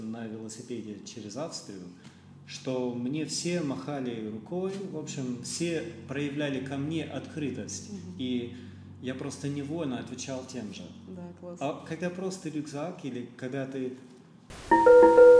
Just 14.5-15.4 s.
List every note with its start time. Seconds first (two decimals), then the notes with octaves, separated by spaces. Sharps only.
14.71 E4
14.86 B4
15.03 E4
15.17 B4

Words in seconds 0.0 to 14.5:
на велосипеде через Австрию, что мне все махали рукой, в общем, все проявляли ко мне открытость. И я просто невольно отвечал тем же. Да, классно. А когда просто рюкзак или когда ты...